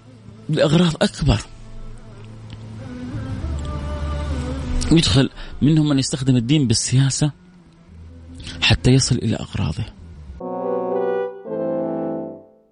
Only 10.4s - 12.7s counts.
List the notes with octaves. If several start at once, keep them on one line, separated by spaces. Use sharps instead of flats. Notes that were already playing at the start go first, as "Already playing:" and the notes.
Already playing: B2 F#3 C4
G4 B4
G4 B4
G2 E3 A3 C4 A4 C5